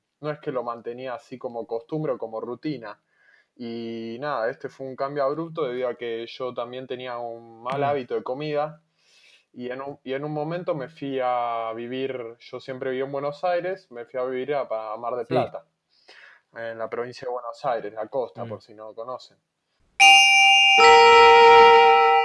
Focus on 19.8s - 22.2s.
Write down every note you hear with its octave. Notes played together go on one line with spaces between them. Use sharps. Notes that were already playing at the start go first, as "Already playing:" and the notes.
G5 D7 D#7 F7
A#4 E6 B6